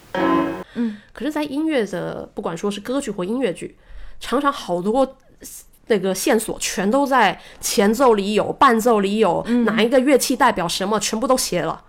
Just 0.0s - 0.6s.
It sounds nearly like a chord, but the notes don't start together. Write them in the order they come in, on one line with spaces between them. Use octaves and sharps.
F#3 E3 F#2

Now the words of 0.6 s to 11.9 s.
嗯，可是，在音乐的不管说是歌剧或音乐剧，常常好多那个线索全都在前奏里有，伴奏里有，哪一个乐器代表什么，全部都写了。